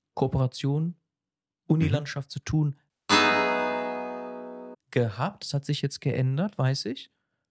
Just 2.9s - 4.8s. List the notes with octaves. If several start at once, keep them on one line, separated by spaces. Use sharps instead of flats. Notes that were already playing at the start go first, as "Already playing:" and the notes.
F#3 B3 D#4 G#4 E5